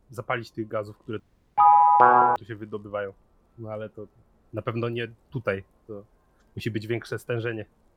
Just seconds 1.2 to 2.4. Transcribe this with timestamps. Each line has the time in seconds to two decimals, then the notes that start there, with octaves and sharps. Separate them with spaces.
1.58 G#5 B5 D#6
2.00 B2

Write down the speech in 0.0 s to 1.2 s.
zapalić tych gazów, które